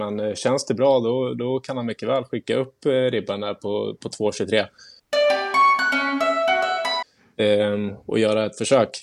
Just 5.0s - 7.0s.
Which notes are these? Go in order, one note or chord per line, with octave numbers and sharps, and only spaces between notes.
D5
G4
C#6
F#6
C#4
E5
F#4
E5
B5